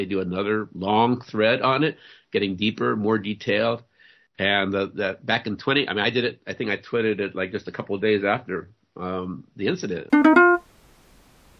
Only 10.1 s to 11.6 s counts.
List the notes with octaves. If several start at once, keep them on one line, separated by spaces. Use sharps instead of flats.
D4
D#4
F4